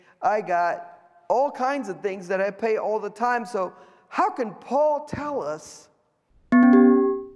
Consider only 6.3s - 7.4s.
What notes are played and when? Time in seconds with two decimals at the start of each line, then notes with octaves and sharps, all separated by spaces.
6.52 B3
6.63 C#4
6.73 G4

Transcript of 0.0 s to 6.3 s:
I got all kinds of things that I pay all the time. So, how can Paul tell us